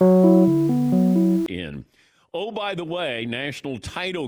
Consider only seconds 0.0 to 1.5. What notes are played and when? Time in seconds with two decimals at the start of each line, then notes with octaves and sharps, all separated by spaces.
0.01 F#3
0.24 E4
0.47 D3
0.69 B3
0.92 F#3
1.16 E4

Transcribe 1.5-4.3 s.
in. Oh, by the way, national title